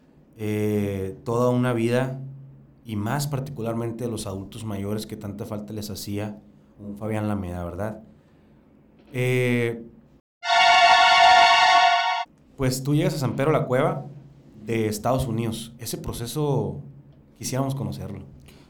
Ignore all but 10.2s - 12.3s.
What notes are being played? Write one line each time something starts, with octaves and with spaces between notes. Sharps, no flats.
F5 F#5 A5 A#5 C#6